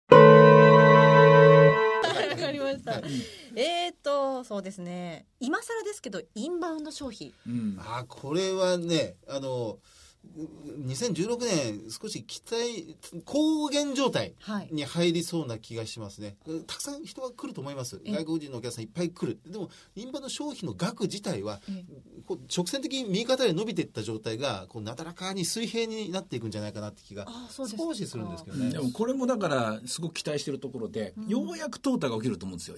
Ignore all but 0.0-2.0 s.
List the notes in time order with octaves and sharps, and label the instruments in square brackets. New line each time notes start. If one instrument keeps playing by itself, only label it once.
[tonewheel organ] D#3 A#4 C#5 [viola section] A3 B5 [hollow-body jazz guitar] B4 [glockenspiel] C6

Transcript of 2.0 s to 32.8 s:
わかりました。えっと、そうですね。今更ですけど、インバウンド消費。うん。あ、これはね、あの、2016年、少し期待、高原状態はいに入りそうな気がしますね。たくさん人が来ると思います。外国人のお客さんいっぱい来る。でも、インバウンド消費の額自体は、こう直線的に右肩で伸びていった状態が、こうなだらかに水平になっていくんじゃないかなって気があそうですか少しするんですけどね。でもこれもだから、すごく期待してるところで、ようやく淘汰が起きると思うんですよ。